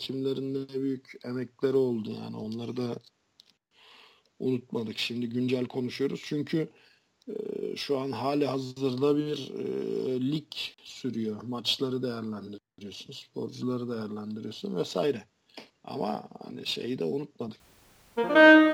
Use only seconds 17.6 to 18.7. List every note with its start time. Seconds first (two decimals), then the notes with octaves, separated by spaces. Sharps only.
18.18 A#3
18.23 F3
18.29 D4
18.35 D#4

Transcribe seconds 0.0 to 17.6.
kimlerin ne büyük emekleri oldu yani. Onları da unutmadık. Şimdi güncel konuşuyoruz. Çünkü e, şu an hali hazırda bir e, lig sürüyor. Maçları değerlendiriyorsun. Sporcuları değerlendiriyorsun vesaire. Ama hani şeyi de unutmadık